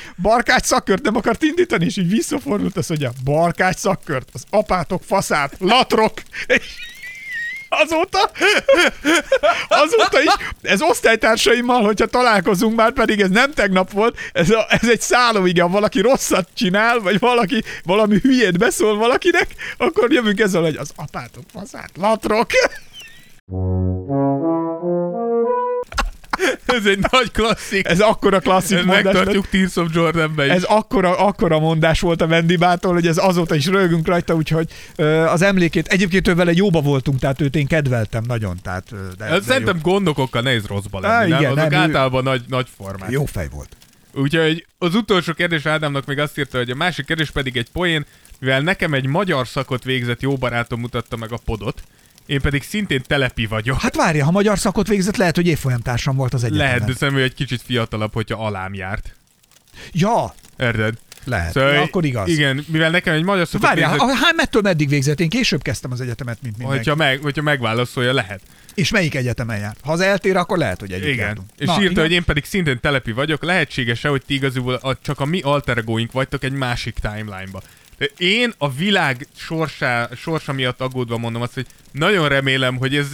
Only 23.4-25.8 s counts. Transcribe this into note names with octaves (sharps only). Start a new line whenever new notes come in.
F#2
C#3
E3
F3
A#3
B4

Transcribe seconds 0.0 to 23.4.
Barkács szakkört nem akart indítani, és így visszafordult, azt mondja, barkács szakkört, az apátok faszát, latrok. És azóta, azóta is, ez osztálytársaimmal, hogyha találkozunk, már pedig ez nem tegnap volt, ez, a, ez egy szálló, igen, valaki rosszat csinál, vagy valaki valami hülyét beszól valakinek, akkor jövünk ezzel, hogy az apátok faszát, latrok.